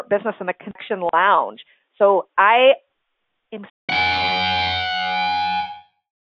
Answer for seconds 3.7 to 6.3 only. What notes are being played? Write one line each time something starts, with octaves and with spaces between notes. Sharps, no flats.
F#5 G#5